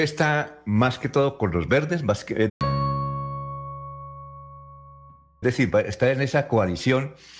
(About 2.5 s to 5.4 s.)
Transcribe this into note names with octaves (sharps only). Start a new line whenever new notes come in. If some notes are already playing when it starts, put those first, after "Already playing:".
C#2 C#5 C#6